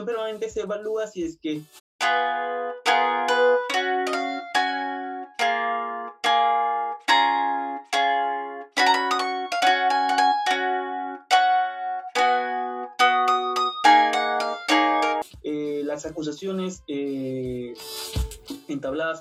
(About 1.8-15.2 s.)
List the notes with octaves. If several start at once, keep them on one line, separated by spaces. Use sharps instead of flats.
B3 F4 G#4 B4
B3 F4 G#4 A#4
B4
C#4 F#4
D#5
F5
C#4 F#4 G#5
A#3 F4 G#4
A#3 F4 G#4
C#4 F4 G#4 A#5
C#4 F4 G#4
C#4 F#4 B5
A#5
B5
D#6
C#6
F5
C#4 F#4 F#5
G#5
F#5
G#5
C#4 F#4
C#4 F#4 F#5
B3 F#4 G#5
B3 F#4 D#6
D#6
D#6
A#3 D#4 G#4 G#5
F#5
F5
A#3 D#4 G#4 C#5
A#4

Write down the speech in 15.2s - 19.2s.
eh, las acusaciones eh, entabladas